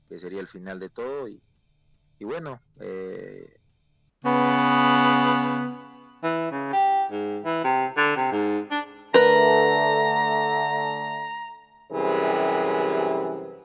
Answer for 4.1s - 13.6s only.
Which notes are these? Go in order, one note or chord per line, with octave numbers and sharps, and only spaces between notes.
C#3 B3
E3
C#3
G4
G#2
E3
C3
D3
C3
G#2
D4
D3 A3 A#4 B4 A#5
F#2 C3 E3 G3 G#4 C5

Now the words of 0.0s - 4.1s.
sería el final de todo. Y, y bueno, eh,